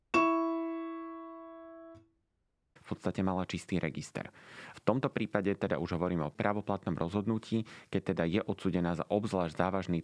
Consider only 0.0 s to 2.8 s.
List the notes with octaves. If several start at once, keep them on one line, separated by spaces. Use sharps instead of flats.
E4 C#6 E7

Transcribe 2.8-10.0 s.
V podstate mala čistý register. Tomto prípade teda už hovoríme o pravoplatnom rozhodnutí, keď teda je odsudená za obzvlášť závažný